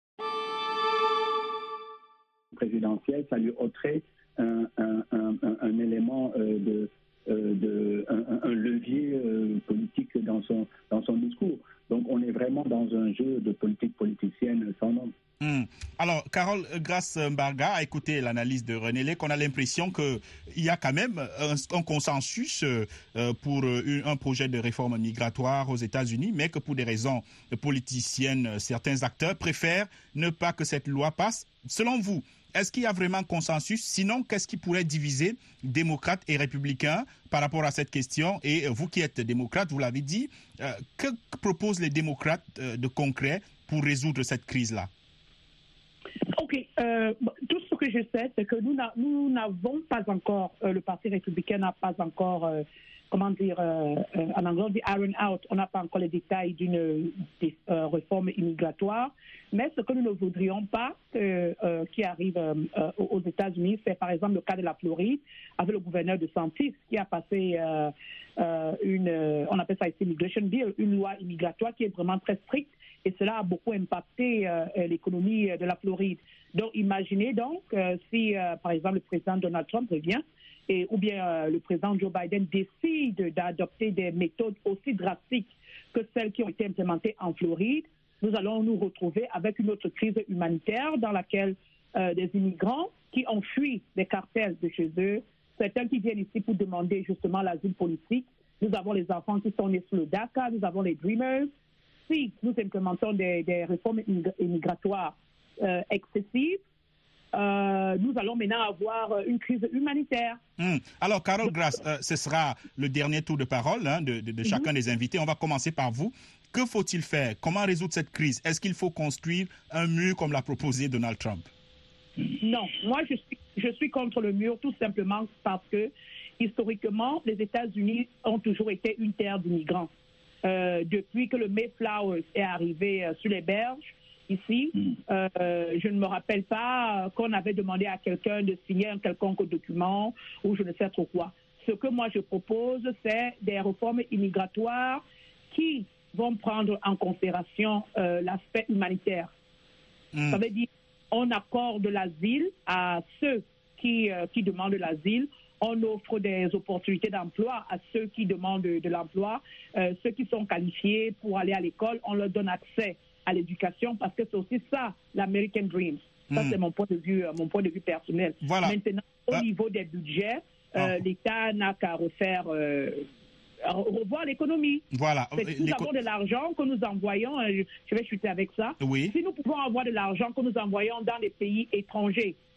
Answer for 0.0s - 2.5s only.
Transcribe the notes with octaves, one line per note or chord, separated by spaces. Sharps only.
A4 D6